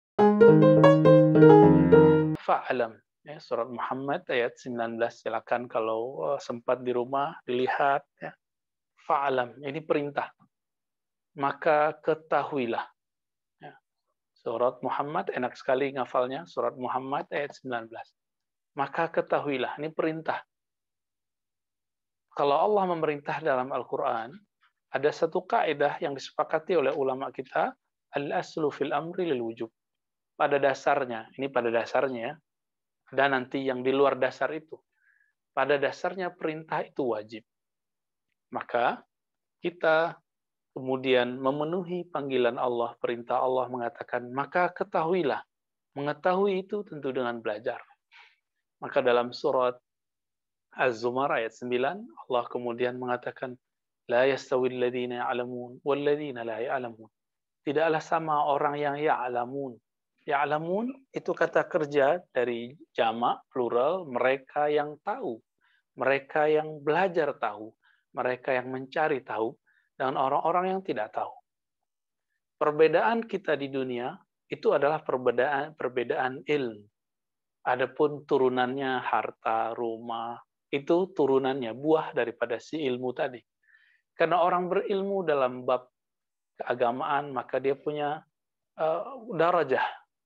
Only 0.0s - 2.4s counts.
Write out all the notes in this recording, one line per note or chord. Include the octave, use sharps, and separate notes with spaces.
G#3 G#4
A#4
D#3
C5
D#3
C#5
D#3 C5
D#3
A#4
G#4
F2
D#3 A#4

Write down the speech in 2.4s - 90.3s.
Fa'alam ya, surat Muhammad ayat 19 silakan kalau uh, sempat di rumah dilihat ya. Fa'alam ini perintah. Maka ketahuilah. Ya. Surat Muhammad enak sekali ngafalnya surat Muhammad ayat 19. Maka ketahuilah ini perintah. Kalau Allah memerintah dalam Al-Qur'an ada satu kaidah yang disepakati oleh ulama kita al-aslu fil amri lil wujub. Pada dasarnya, ini pada dasarnya dan nanti yang di luar dasar itu. Pada dasarnya perintah itu wajib. Maka kita kemudian memenuhi panggilan Allah, perintah Allah mengatakan, maka ketahuilah. Mengetahui itu tentu dengan belajar. Maka dalam surat Az-Zumar ayat 9, Allah kemudian mengatakan, La yastawil ladina ya'lamun wal ladina la ya'lamun. Tidaklah sama orang yang ya'lamun Ya'lamun itu kata kerja dari jamak plural mereka yang tahu. Mereka yang belajar tahu. mereka yang mencari tahu, dengan orang-orang yang tidak tahu. Perbedaan kita di dunia itu adalah perbedaan perbedaan ilmu. Adapun turunannya harta, rumah, itu turunannya buah daripada si ilmu tadi. Karena orang berilmu dalam bab keagamaan, maka dia punya uh, darajah,